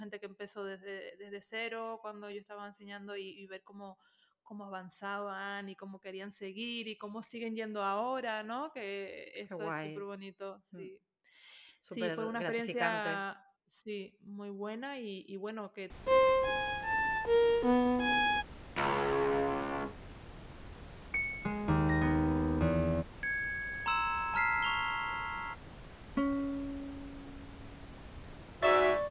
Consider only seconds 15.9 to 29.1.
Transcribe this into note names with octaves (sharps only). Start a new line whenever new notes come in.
C5
G#5
A5
A#4
B3
G#5
C#2
C#7
G#3
D#2
A#6
B3
E2
G#6 C#7
A#5 C6 E6 E7
A5 A#5 F6 B6 C7
C#6 F7 G7
C#4
G#2 F#4 D5 E5 C#6 A6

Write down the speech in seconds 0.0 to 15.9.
gente que empezó desde, desde cero cuando yo estaba enseñando y, ver cómo, cómo avanzaban y cómo querían seguir y cómo siguen yendo ahora, ¿no? Que eso es súper bonito, mm. sí. sí, fue una experiencia Sí, muy buena y, bueno, que